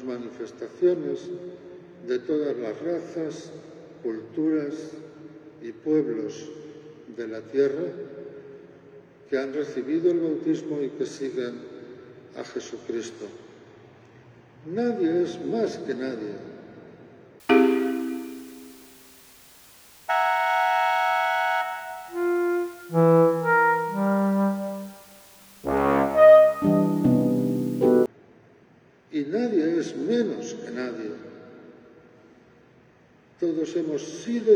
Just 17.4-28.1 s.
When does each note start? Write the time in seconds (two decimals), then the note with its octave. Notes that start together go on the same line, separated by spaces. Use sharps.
17.49 C4 E4 G4 G#4 F5
20.09 E5 F#5 G#5 A#5
22.11 F4
22.92 E3
23.41 A#4
23.89 G3
25.65 C#2
26.15 D#5
26.62 E3 G3 D4
27.04 C3 B3 C#4 D#4
27.81 B3 D#4 F#4 G4 A4 B4